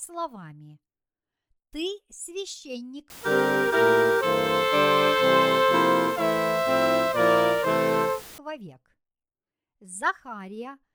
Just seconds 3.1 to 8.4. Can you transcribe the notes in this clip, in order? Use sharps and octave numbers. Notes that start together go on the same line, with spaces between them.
D3 G3 C4 G4 A#4
A#2 A3 E4 G4 A#4
G2 E3 A#3 A4 C5
D3 G3 D4
C3 E3 G3 C4
C3 F3 A#3 E4
E3 A3 E4 C5 E5
A2 F3 C4 E4
A#2 F3 A#3 E4 A#4 D5
C3 E3 A3 C4 A4 C5